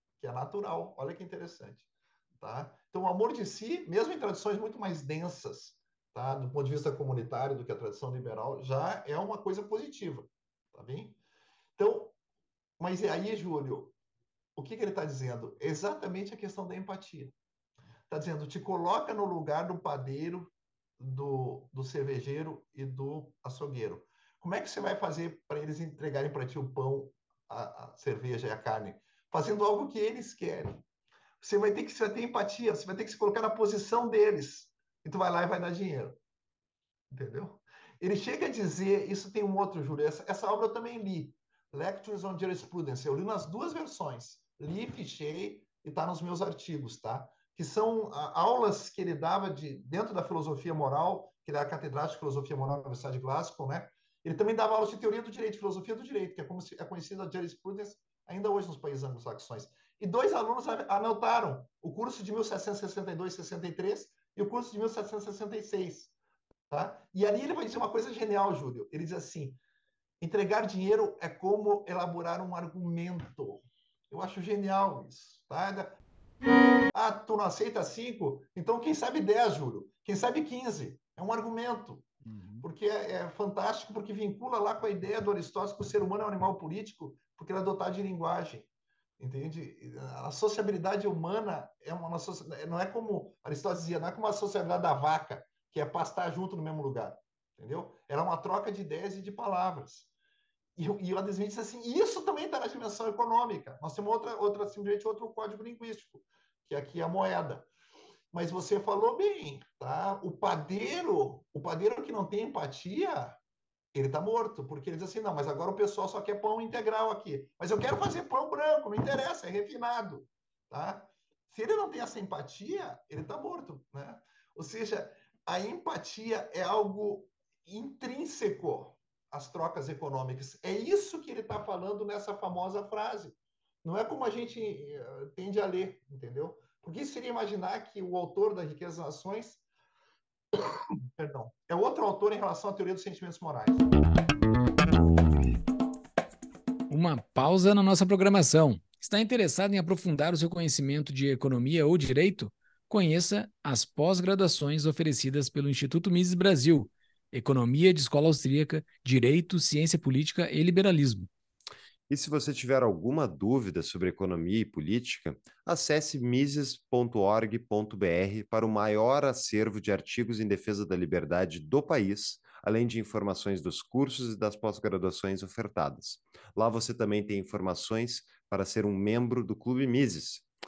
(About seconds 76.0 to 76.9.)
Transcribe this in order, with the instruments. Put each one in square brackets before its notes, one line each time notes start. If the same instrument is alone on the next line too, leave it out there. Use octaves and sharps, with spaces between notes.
[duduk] B3 [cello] C#4 A#4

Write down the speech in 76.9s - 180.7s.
Ah, tu não aceita cinco? Então, quem sabe 10, Júlio? Quem sabe 15? É um argumento. Uhum. Porque é, é, fantástico, porque vincula lá com a ideia do Aristóteles que o ser humano é um animal político, porque ele é dotado de linguagem. entende? A sociabilidade humana é uma, uma não é como Aristóteles dizia, não é como a sociabilidade da vaca, que é pastar junto no mesmo lugar, entendeu? Era uma troca de ideias e de palavras. E, e o Adam disse assim, isso também está na dimensão econômica. Nós temos outra, outra, simplesmente outro código linguístico, que aqui é a moeda. Mas você falou bem, tá? O padeiro, o padeiro que não tem empatia, ele está morto, porque ele diz assim, não, mas agora o pessoal só quer pão integral aqui. Mas eu quero fazer pão branco, não interessa, é refinado, tá? Se ele não tem essa empatia, ele está morto, né? Ou seja, a empatia é algo intrínseco às trocas econômicas. É isso que ele está falando nessa famosa frase. Não é como a gente eh, tende a ler, entendeu? Porque seria imaginar que o autor da Riqueza das Nações perdão, é outro autor em relação à teoria dos sentimentos morais. Uma pausa na nossa programação. Está interessado em aprofundar o seu conhecimento de economia ou direito? Conheça as pós-graduações oferecidas pelo Instituto Mises Brasil, Economia de Escola Austríaca, Direito, Ciência Política e Liberalismo. E se você tiver alguma dúvida sobre economia e política, acesse mises.org.br para o maior acervo de artigos em defesa da liberdade do país, além de informações dos cursos e das pós-graduações ofertadas. Lá você também tem informações para ser um membro do Clube Mises.